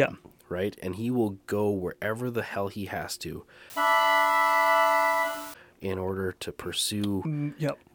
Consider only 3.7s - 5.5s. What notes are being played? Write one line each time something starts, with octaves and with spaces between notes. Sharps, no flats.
D4 E5 B5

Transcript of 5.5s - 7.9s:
in order to pursue Mm, Yep.